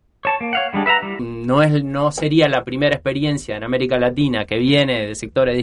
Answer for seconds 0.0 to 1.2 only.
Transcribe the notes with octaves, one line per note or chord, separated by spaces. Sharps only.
C#5 A5 C#6
A#3
C#5 F5 F#5
D3 G3 G#3 D4
B4 E5 F#5 A#5
G3 E4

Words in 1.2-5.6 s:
No, es, no sería la primera experiencia en América Latina que viene de sectores de